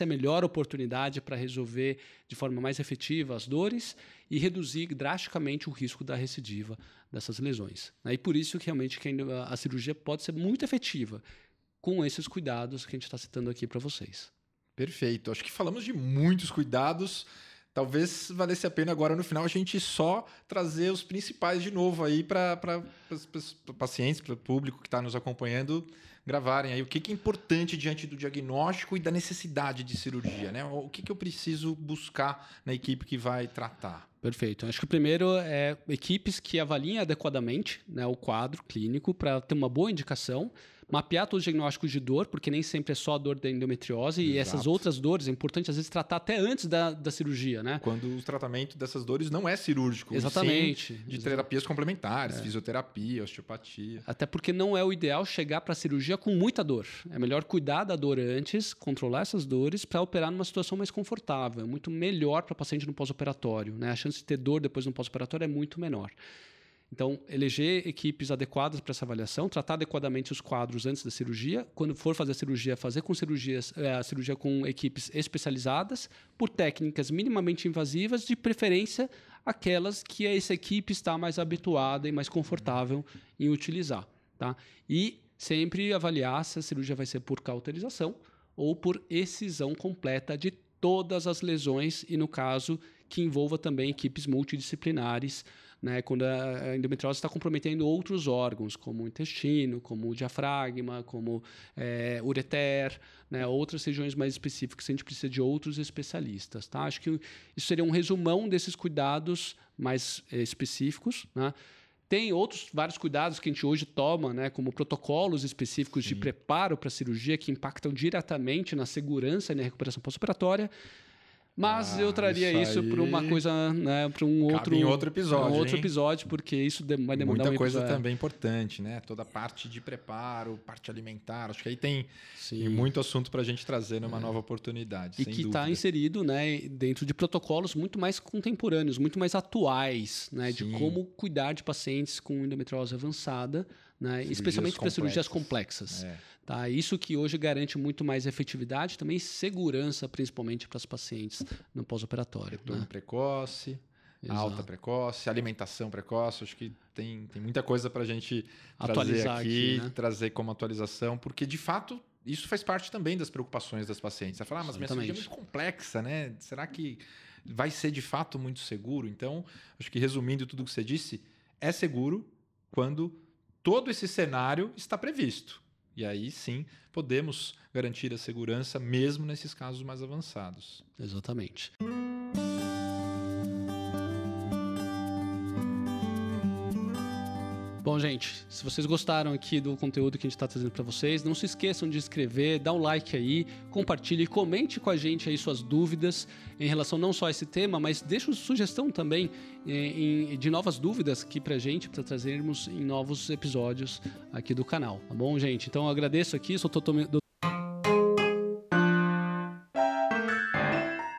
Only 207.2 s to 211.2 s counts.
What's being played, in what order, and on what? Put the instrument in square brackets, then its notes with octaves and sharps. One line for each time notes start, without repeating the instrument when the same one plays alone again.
[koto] F3
G#3
G#4
[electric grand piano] F3 D4 F#6
C#4 E5 G5 A#5
A3 A#3 C#6 G6 B6 E7
E6 F#6 G#6 A6 C#7
G#1 D2 D5 C7
E4 E7
A#5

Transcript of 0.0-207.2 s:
é a melhor oportunidade para resolver de forma mais efetiva as dores e reduzir drasticamente o risco da recidiva dessas lesões. Né. E por isso que realmente a cirurgia pode ser muito efetiva com esses cuidados que a gente está citando aqui para vocês. Perfeito. Acho que falamos de muitos cuidados Talvez valesse a pena agora no final a gente só trazer os principais de novo aí para pacientes, para o público que está nos acompanhando gravarem aí o que, que, é importante diante do diagnóstico e da necessidade de cirurgia, né? O que, que eu preciso buscar na equipe que vai tratar. Perfeito. Acho que o primeiro é equipes que avaliem adequadamente né, o quadro clínico para ter uma boa indicação, mapear todos os diagnósticos de dor, porque nem sempre é só a dor da endometriose, Exato. e essas outras dores é importante às vezes tratar até antes da, da cirurgia, né? Quando o tratamento dessas dores não é cirúrgico. Exatamente. de terapias complementares, é. fisioterapia, osteopatia. Até porque não é o ideal chegar para a cirurgia com muita dor. É melhor cuidar da dor antes, controlar essas dores para operar numa situação mais confortável. É muito melhor para o paciente no pós-operatório, né? A chance de ter dor depois no pós-operatório é muito menor. Então, eleger equipes adequadas para essa avaliação, tratar adequadamente os quadros antes da cirurgia. Quando for fazer a cirurgia, fazer com cirurgias, é, a cirurgia com equipes especializadas, por técnicas minimamente invasivas, de preferência aquelas que essa equipe está mais habituada e mais confortável em utilizar. Tá? E sempre avaliar se a cirurgia vai ser por cauterização ou por excisão completa de todas as lesões e, no caso, que envolva também equipes multidisciplinares, né, quando a endometriose está comprometendo outros órgãos, como o intestino, como o diafragma, como é, ureter, né, outras regiões mais específicas, a gente precisa de outros especialistas. Tá? Acho que isso seria um resumão desses cuidados mais é, específicos. Né? Tem outros vários cuidados que a gente hoje toma, né, como protocolos específicos Sim. de preparo para a cirurgia que impactam diretamente na segurança e na recuperação pós-operatória. Mas ah, eu traria isso, isso para uma coisa, né, para um outro, em outro episódio, um outro episódio, porque isso vai demandar muita um coisa também importante, né? Toda a parte de preparo, parte alimentar, acho que aí tem, tem muito assunto para a gente trazer numa é. nova oportunidade. E que está inserido, né, dentro de protocolos muito mais contemporâneos, muito mais atuais, né, Sim. de como cuidar de pacientes com endometriose avançada, né, especialmente para cirurgias complexas. É. Tá? Isso que hoje garante muito mais efetividade, também segurança, principalmente para os pacientes no pós-operatório. Retorno né? precoce. Exato. alta precoce, alimentação precoce. Acho que tem, tem muita coisa para a gente trazer aqui, aqui né? trazer como atualização, porque de fato isso faz parte também das preocupações das pacientes. Você fala, ah, mas minha cirurgia é muito complexa, né? Será que vai ser de fato muito seguro? Então, acho que resumindo tudo o que você disse, é seguro quando todo esse cenário está previsto. E aí sim podemos garantir a segurança mesmo nesses casos mais avançados. Exatamente. Bom, gente, se vocês gostaram aqui do conteúdo que a gente está trazendo para vocês, não se esqueçam de inscrever, dar um like aí, compartilhe, comente com a gente aí suas dúvidas em relação não só a esse tema, mas deixe sugestão também em, em, de novas dúvidas aqui para a gente, para trazermos em novos episódios aqui do canal, tá bom, gente? Então eu agradeço aqui, sou o